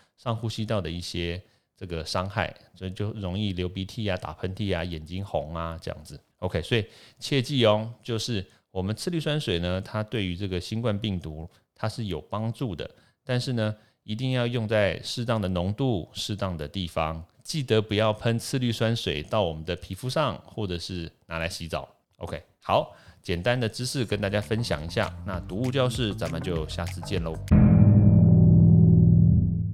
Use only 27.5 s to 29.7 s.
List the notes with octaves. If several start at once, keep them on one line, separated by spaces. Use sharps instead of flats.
E1 G#2 E3 G3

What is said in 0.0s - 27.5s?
上呼吸道的一些这个伤害，所以就容易流鼻涕啊、打喷嚏啊、眼睛红啊这样子。OK，所以 切记哦，就是我们次氯酸水呢，它对于这个新冠病毒它是有帮助的，但是呢，一定要用在适当的浓度、适当的地方。记得不要喷次氯酸水到我们的皮肤上，或者是拿来洗澡。OK，好，简单的知识跟大家分享一下。那读物教室，咱们就下次见喽，